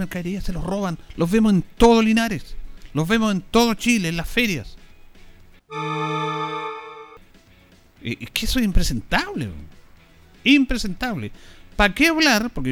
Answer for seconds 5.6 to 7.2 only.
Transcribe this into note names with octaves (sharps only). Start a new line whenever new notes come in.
D#3 A4 D6 D#6